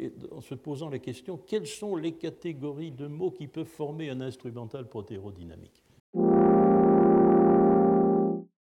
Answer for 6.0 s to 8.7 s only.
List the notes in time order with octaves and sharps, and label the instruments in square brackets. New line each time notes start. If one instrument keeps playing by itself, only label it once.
[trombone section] F3 G#3 A#3 C#4 F4 G4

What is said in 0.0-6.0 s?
en se posant la question, quelles sont les catégories de mots qui peuvent former un instrumental protérodynamique